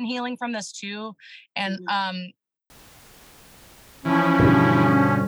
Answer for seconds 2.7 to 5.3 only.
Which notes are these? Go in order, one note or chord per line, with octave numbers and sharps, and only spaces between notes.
E3 F3 C#4
G2 B2 D3